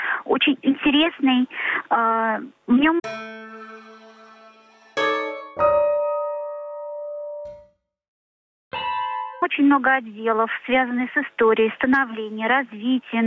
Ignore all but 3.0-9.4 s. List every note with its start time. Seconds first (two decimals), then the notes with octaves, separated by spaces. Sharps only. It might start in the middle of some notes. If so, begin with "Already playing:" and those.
3.04 A3
4.97 D#4 A4 C#5 D5
5.57 C#5 D5 A#5 D#6
8.73 C5 A5 B5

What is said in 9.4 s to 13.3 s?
очень много отделов, связанных с историей, становлением, развитием